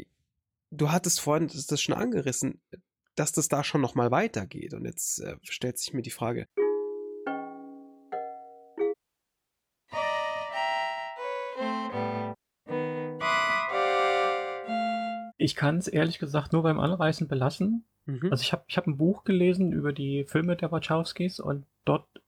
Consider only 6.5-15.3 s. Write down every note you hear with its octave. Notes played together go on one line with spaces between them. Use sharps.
D#4 F4 G#4
C#4 B4 D#5 G5 C#6
A#4 D#5 F#5
E4 G#4 F5
D5 D#5 A#5 B5
E5 G5 A#5
B4 C#5
A3 C4 C5
A2 G3 B3
D#3 B3
E5 B5 C6 D6 D#6 F#6
G4 C5 D5 F5 F#5
A3 F5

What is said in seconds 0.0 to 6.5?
du hattest vorhin das, das schon angerissen, dass das da schon nochmal weitergeht. Und jetzt äh, stellt sich mir die Frage.